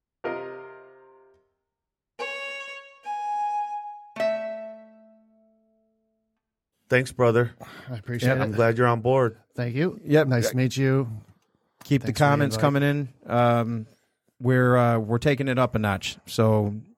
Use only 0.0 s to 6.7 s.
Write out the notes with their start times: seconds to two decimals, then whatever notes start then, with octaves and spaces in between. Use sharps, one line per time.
0.24 C3 F4 A#4 D#5
2.19 C#5
3.04 G#5
4.16 A3 E5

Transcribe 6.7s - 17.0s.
thanks, brother. I appreciate it. I'm glad you're on board. Thank you. Yep. Nice to meet you. Keep Thanks the for the comments coming in. Um, we're uh, we're taking it up a notch. So